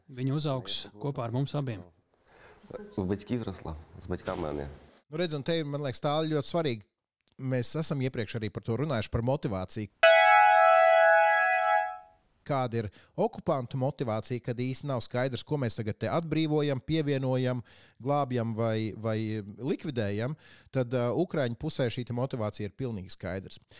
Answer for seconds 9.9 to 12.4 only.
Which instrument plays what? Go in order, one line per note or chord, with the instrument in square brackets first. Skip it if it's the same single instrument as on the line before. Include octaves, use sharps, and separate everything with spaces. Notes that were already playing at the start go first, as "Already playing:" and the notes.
[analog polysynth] E5 F#5 G#5